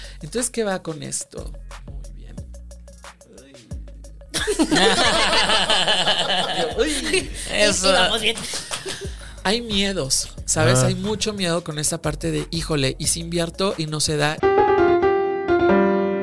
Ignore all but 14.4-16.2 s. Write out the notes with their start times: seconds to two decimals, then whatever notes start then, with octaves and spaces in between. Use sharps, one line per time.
14.43 G4
14.58 G#4
14.68 G4
14.78 F4
14.88 F4
15.02 G4
15.48 F4
15.59 F4
15.69 G3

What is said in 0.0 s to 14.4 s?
Entonces, ¿qué va con esto? Muy bien. Uy. Eso. Vamos bien. Hay miedos, ¿sabes? Ah. Hay mucho miedo con esta parte de, híjole, y si invierto y no se da,